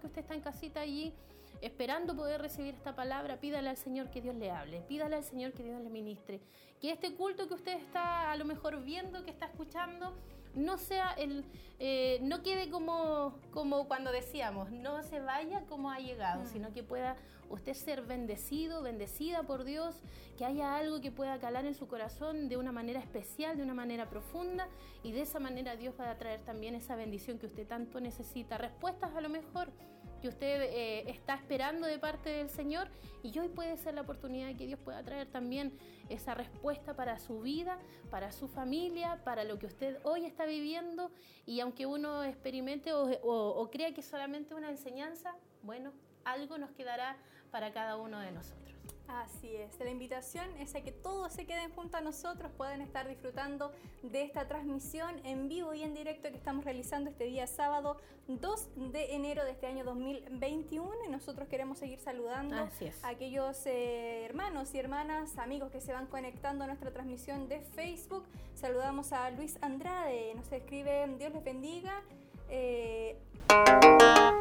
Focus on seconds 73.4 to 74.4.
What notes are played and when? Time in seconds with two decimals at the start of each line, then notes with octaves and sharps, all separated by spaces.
73.50 G#3
73.66 C3
73.82 D#3
74.00 A#3
74.16 G#4